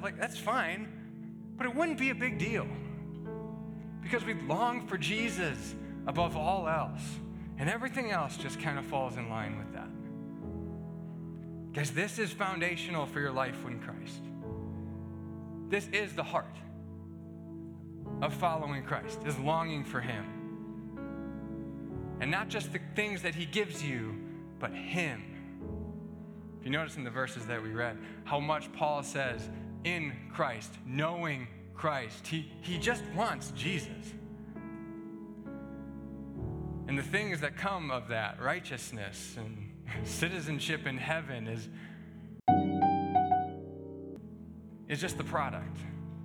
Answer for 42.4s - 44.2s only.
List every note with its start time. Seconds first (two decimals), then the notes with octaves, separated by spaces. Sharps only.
42.48 F#2 D#3 G3 F#5
42.82 G5
43.15 F#5
43.31 F#5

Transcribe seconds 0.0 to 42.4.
Like, that's fine, but it wouldn't be a big deal because we long for Jesus above all else, and everything else just kind of falls in line with that. Guys, this is foundational for your life in Christ. This is the heart of following Christ, is longing for Him. And not just the things that He gives you, but Him if you notice in the verses that we read, how much Paul says in Christ, knowing Christ, he, he just wants Jesus. And the things that come of that, righteousness and citizenship in heaven, is,